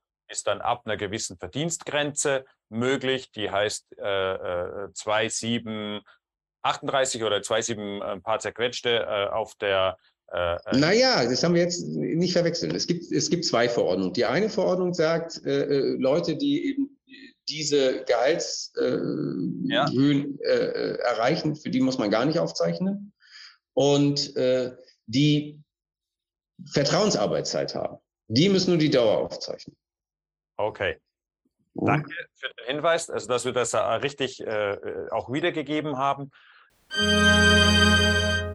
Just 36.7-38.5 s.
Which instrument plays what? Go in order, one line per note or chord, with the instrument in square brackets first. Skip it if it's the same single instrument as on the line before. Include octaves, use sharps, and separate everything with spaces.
[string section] F2 G#3 D#5 G6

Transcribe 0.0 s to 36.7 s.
Ist dann ab einer gewissen Verdienstgrenze möglich. Die heißt äh, äh, 2,738 oder 2,7 ein paar zerquetschte äh, auf der äh, äh, naja, das haben wir jetzt nicht verwechseln. Es gibt, es gibt zwei Verordnungen. Die eine Verordnung sagt, äh, äh Leute, die eben diese Gehaltshöhen äh, ja. äh, erreichen, für die muss man gar nicht aufzeichnen. Und äh, die Vertrauensarbeitszeit haben, die müssen nur die Dauer aufzeichnen. Okay. Danke für den Hinweis, also dass wir das richtig äh, auch wiedergegeben haben.